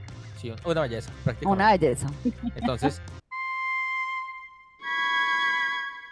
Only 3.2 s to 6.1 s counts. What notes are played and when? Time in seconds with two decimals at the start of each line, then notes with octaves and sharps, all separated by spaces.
3.32 C6
4.85 B5 C#6 G#6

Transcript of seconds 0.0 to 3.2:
Una belleza, prácticamente. una belleza. Entonces,